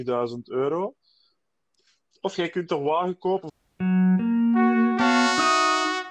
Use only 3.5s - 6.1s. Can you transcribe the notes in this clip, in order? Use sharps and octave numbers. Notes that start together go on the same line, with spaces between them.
F#3
A#3
F#4
B3 F#4 C#5 F5 A5
D#4 E5 D#6